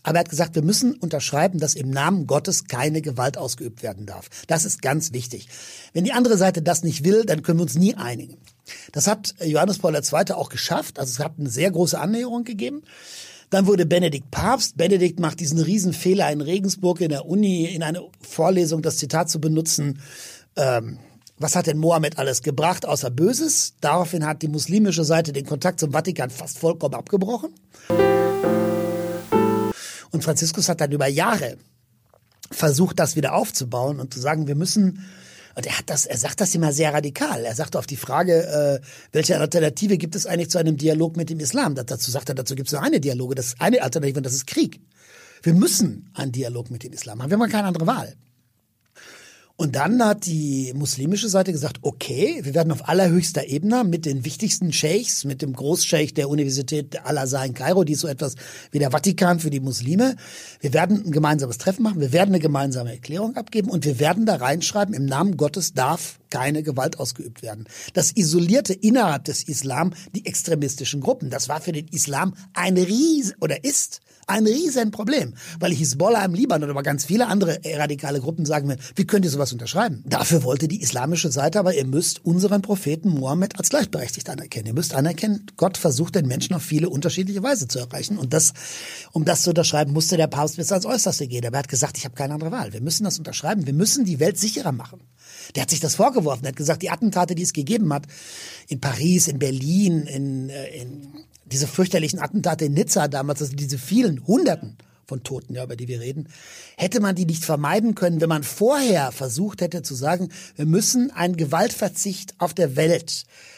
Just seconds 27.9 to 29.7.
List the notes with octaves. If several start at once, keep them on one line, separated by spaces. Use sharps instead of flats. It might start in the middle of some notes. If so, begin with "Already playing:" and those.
Already playing: A2 F3
G4
A2 F3
A2 G3 A4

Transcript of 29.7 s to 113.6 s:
Und Franziskus hat dann über Jahre versucht, das wieder aufzubauen und zu sagen, wir müssen und er hat das, er sagt das immer sehr radikal. Er sagt auf die Frage, äh, welche Alternative gibt es eigentlich zu einem Dialog mit dem Islam? Dazu sagt er, dazu gibt es nur eine Dialoge, das ist eine Alternative und das ist Krieg. Wir müssen einen Dialog mit dem Islam haben. Wir haben keine andere Wahl. Und dann hat die muslimische Seite gesagt, okay, wir werden auf allerhöchster Ebene mit den wichtigsten Sheikhs, mit dem Großscheich der Universität Al-Azhar in Kairo, die ist so etwas wie der Vatikan für die Muslime, wir werden ein gemeinsames Treffen machen, wir werden eine gemeinsame Erklärung abgeben und wir werden da reinschreiben, im Namen Gottes darf keine Gewalt ausgeübt werden. Das isolierte innerhalb des Islam die extremistischen Gruppen. Das war für den Islam ein Ries oder ist ein Riesenproblem, weil Hisbollah im Libanon oder ganz viele andere radikale Gruppen sagen wie könnt ihr sowas unterschreiben? Dafür wollte die islamische Seite aber, ihr müsst unseren Propheten Mohammed als gleichberechtigt anerkennen. Ihr müsst anerkennen, Gott versucht den Menschen auf viele unterschiedliche Weise zu erreichen. Und das, um das zu unterschreiben, musste der Papst bis ans Äußerste gehen. Aber er hat gesagt, ich habe keine andere Wahl. Wir müssen das unterschreiben. Wir müssen die Welt sicherer machen. Der hat sich das vorgeworfen. Er hat gesagt, die Attentate, die es gegeben hat, in Paris, in Berlin, in, äh, in diese fürchterlichen Attentate in Nizza damals, also diese vielen Hunderten von Toten, ja, über die wir reden, hätte man die nicht vermeiden können, wenn man vorher versucht hätte zu sagen, wir müssen einen Gewaltverzicht auf der Welt